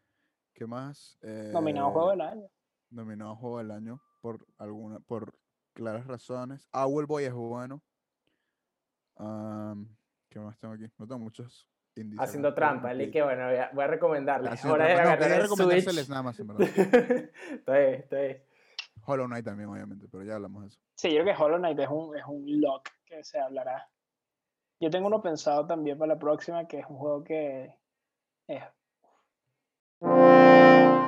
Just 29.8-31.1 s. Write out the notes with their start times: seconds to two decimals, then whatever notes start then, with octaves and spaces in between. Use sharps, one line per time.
30.05 A#2 D3 F3 C4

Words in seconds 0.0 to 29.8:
¿Qué más? Nominado Eh, juego del año. nominado juego del año por alguna, por claras razones. Owlboy es bueno. ¿Qué más tengo aquí? No tengo muchos indies. Haciendo trampa. El que bueno, voy a, voy a recomendarle. Ahora. No, el recomendárseles nada más, en verdad. está bien, está bien. Hollow Knight también, obviamente, pero ya hablamos de eso. Sí, yo creo que Hollow Knight es un, es un lock que se hablará. Yo tengo uno pensado también para la próxima, que es un juego que es,